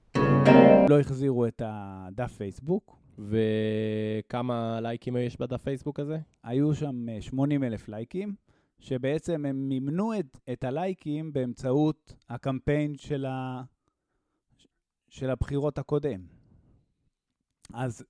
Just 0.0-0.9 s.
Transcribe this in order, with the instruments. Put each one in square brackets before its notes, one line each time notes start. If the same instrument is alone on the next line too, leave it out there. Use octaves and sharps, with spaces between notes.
[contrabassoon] G1 [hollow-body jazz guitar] C#3
[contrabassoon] D1 [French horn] G3 [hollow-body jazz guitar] A#3 C4 [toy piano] C#5 D#5 A#5